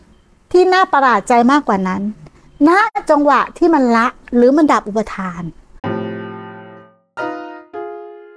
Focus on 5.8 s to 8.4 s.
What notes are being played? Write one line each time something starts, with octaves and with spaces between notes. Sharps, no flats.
A2 C3 F3 G3
D#4 F4 B4 D#5 A#5 F6
F4 G#4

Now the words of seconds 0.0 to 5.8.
ที่น่าประหลาดใจมากกว่านั้นณจังหวะที่มันละหรือมันดับอุปทาน